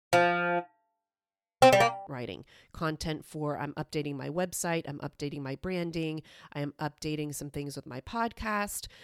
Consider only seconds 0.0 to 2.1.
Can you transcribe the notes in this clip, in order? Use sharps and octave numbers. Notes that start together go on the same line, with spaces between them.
F3
C4
G3
A#3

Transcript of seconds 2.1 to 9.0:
writing. Content for I'm updating my website, I'm updating my branding, I am updating some things with my podcast,